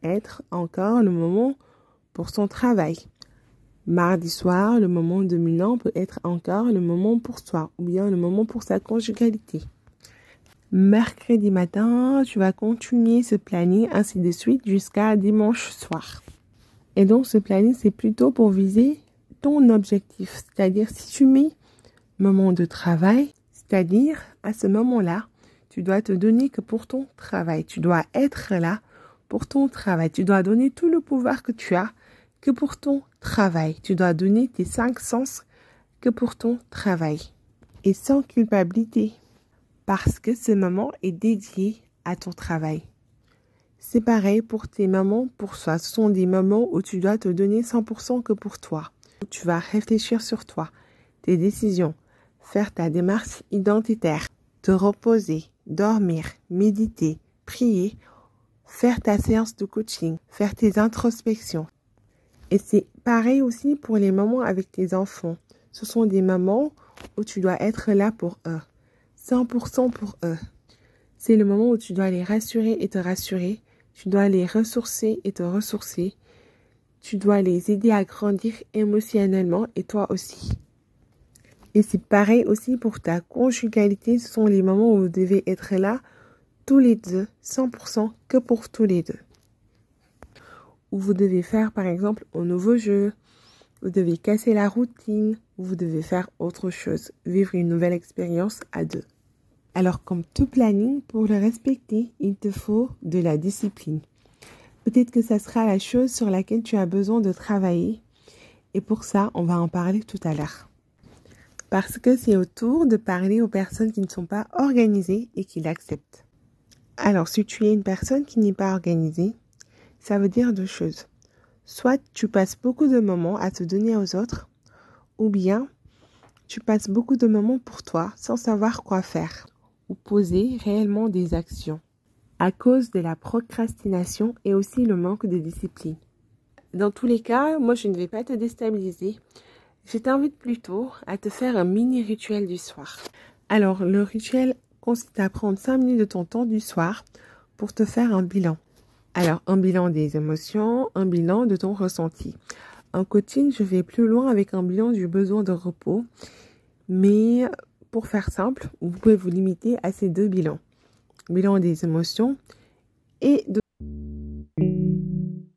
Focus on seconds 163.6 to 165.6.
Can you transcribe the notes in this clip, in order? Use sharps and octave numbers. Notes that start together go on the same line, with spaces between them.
D2
G1 D#3 F#3